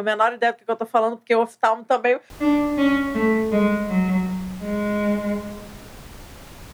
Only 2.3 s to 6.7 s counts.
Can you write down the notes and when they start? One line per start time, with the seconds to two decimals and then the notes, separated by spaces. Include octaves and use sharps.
2.41 D4
2.78 C#4
3.14 A3
3.52 G#3
3.89 F#3
4.63 G#3